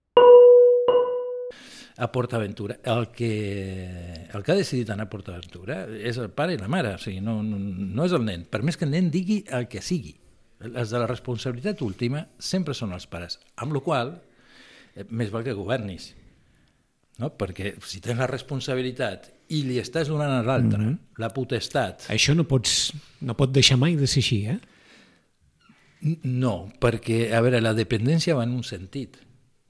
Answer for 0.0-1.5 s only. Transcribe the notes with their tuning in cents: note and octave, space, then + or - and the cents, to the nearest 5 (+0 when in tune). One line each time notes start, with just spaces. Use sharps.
B4 -20
B4 +0